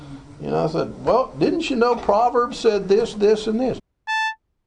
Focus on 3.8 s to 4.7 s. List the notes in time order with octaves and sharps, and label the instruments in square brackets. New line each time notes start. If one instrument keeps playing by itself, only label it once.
[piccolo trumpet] A5